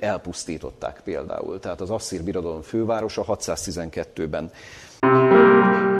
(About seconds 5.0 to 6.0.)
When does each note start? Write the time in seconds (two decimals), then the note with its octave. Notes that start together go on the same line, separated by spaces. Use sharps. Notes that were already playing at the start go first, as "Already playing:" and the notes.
5.03 C3
5.31 G3 A#3
5.61 G3